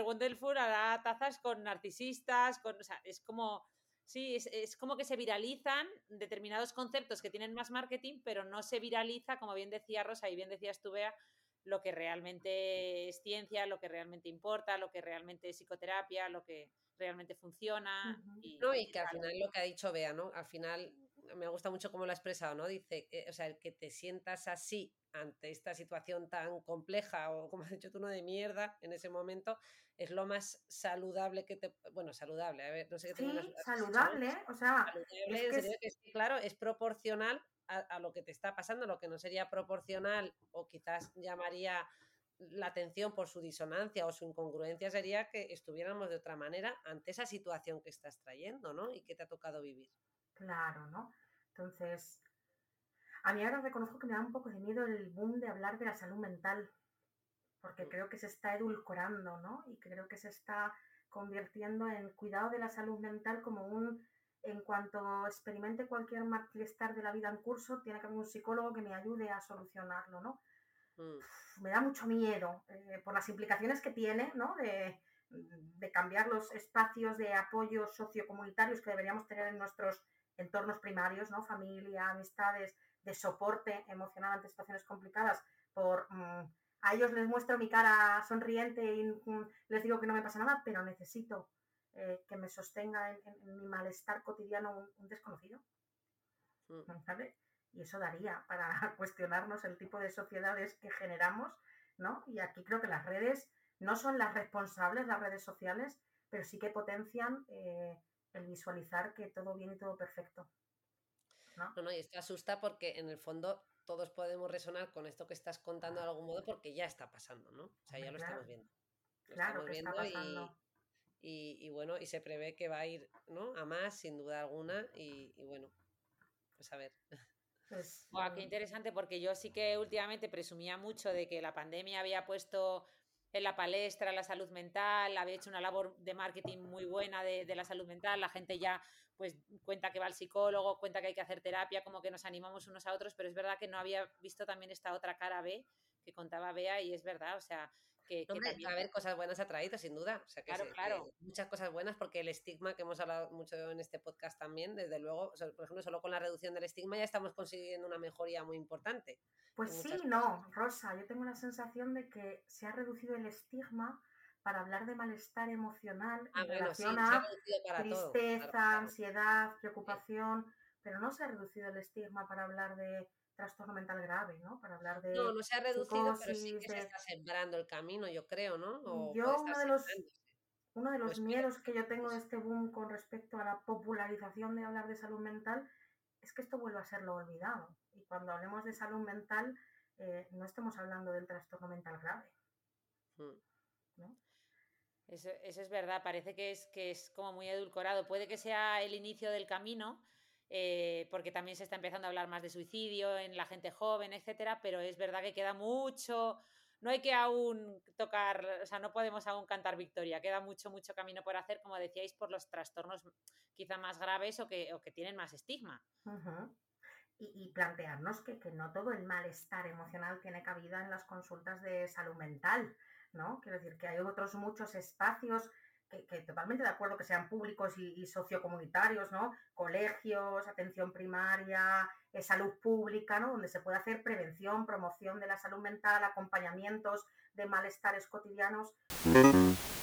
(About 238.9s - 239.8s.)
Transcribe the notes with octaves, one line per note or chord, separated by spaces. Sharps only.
E2
C3
C#3
F#2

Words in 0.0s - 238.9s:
Wonderful hará tazas con narcisistas, o sea, es como, sí, es, es como que se viralizan determinados conceptos que tienen más marketing, pero no se viraliza, como bien decía Rosa y bien decías tú, Bea, lo que realmente es ciencia, lo que realmente importa, lo que realmente es psicoterapia, lo que realmente funciona. y, no, y que al final lo que ha dicho Bea, ¿no? Al final me gusta mucho cómo lo ha expresado, ¿no? Dice, eh, o sea, el que te sientas así ante esta situación tan compleja o como has dicho tú, no de mierda en ese momento, es lo más saludable que te... Bueno, saludable, a ver, no sé qué Sí, saludable, o sea... Saludable, claro, es proporcional a, lo que te está pasando, lo que no sería proporcional o quizás llamaría la atención por su disonancia o su incongruencia sería que estuviéramos de otra manera ante esa situación que estás trayendo, ¿no? Y que te ha tocado vivir. Claro, ¿no? Entonces, a mí ahora reconozco que me da un poco de miedo el boom de hablar de la salud mental, porque creo que se está edulcorando, ¿no? Y creo que se está convirtiendo en cuidado de la salud mental como un en cuanto experimente cualquier malestar de la vida en curso, tiene que haber un psicólogo que me ayude a solucionarlo, ¿no? Mm. Me da mucho miedo eh, por las implicaciones que tiene, ¿no? De, de cambiar los espacios de apoyo sociocomunitarios que deberíamos tener en nuestros entornos primarios, ¿no? Familia, amistades, de soporte emocional ante situaciones complicadas, por mm, a ellos les muestro mi cara sonriente y mm, les digo que no me pasa nada, pero necesito eh, que me sostenga en, mi malestar cotidiano un, desconocido. Mm. Y eso daría para cuestionarnos el tipo de sociedades que generamos, ¿no? Y aquí creo que las redes no son las responsables, las redes sociales, pero sí que potencian eh, el visualizar que todo viene y todo perfecto. ¿No? no, y esto asusta porque en el fondo todos podemos resonar con esto que estás contando de algún modo porque ya está pasando, ¿no? O sea, ya lo estamos viendo. Lo claro, estamos viendo y, y, bueno, y se prevé que va a ir, ¿no? A más, sin duda alguna, y, bueno, pues a ver. Pues, qué interesante, porque yo sí que últimamente presumía mucho de que la pandemia había puesto en la palestra la salud mental, había hecho una labor de marketing muy buena de, la salud mental, la gente ya pues cuenta que va al psicólogo, cuenta que hay que hacer terapia, como que nos animamos unos a otros, pero es verdad que no había visto también esta otra cara B que contaba Bea y es verdad, o sea, que, también... a haber cosas buenas ha traído, sin duda. O sea, que, claro, claro. muchas cosas buenas porque el estigma que hemos hablado mucho en este podcast también, desde luego, por ejemplo, solo con la reducción del estigma ya estamos consiguiendo una mejoría muy importante. Pues sí, no, Rosa, yo tengo la sensación de que se ha reducido el estigma para hablar de malestar emocional ah, en relación a tristeza, ansiedad, preocupación, pero no se ha reducido el estigma para hablar de trastorno mental grave, ¿no? Para hablar de. No, no se ha reducido, pero sí que se está sembrando el camino, yo creo, ¿no? yo, uno de los, uno de los pues miedos que yo tengo de este boom con respecto a la popularización de hablar de salud mental es que esto vuelva a ser lo olvidado. Y cuando hablemos de salud mental, eh, no estemos hablando del trastorno mental grave. Hmm. ¿no? Eso, eso, es verdad, parece que es, que es como muy edulcorado. Puede que sea el inicio del camino, eh, porque también se está empezando a hablar más de suicidio en la gente joven, etcétera, pero es verdad que queda mucho, no hay que aún tocar, o sea, no podemos aún cantar victoria, queda mucho, mucho camino por hacer, como decíais, por los trastornos quizá más graves o que, o que tienen más estigma. y, plantearnos que, que, no todo el malestar emocional tiene cabida en las consultas de salud mental, ¿no? Quiero decir que hay otros muchos espacios que, totalmente de acuerdo que sean públicos y, sociocomunitarios, ¿no? Colegios, atención primaria, eh, salud pública, ¿no? Donde se puede hacer prevención, promoción de la salud mental, acompañamientos de malestares cotidianos,